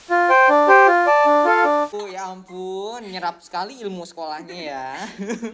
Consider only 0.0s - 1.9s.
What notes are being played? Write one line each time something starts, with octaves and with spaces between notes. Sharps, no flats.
F4
C5 G5
D4
G4 C5 G5
F4
D5 A5
D4
F4 A4 F5
D4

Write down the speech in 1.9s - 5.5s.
Ya ampun, nyerap sekali ilmu sekolahnya ya.